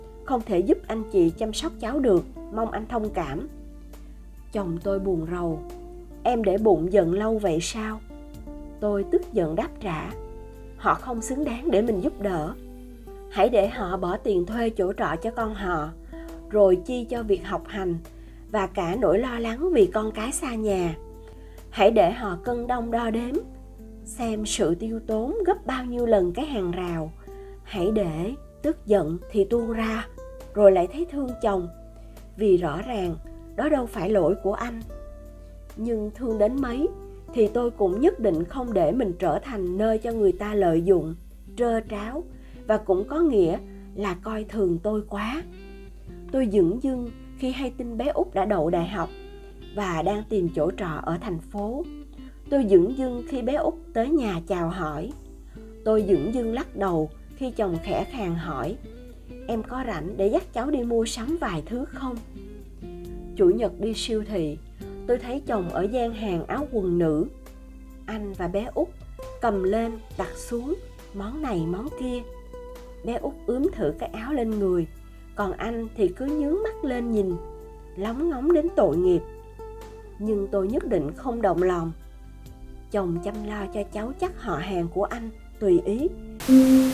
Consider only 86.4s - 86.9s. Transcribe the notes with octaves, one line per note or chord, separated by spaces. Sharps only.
C4